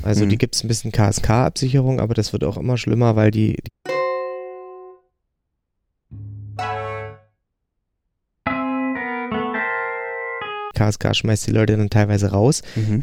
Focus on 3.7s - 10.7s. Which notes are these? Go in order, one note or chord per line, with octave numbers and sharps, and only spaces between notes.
F#4 C5
D2 G#2 C#4
A3 C#5 F#5 G#5 B5 E6
C4 E5 G#5 E6
B3 A#4
A3 B3
A#4 C5 E5 G5 A5
G#4